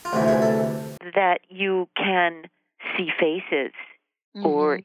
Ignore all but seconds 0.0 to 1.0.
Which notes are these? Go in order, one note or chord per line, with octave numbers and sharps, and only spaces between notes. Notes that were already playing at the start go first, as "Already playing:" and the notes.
F4
D2 C3 E3 F#4
G#4
A4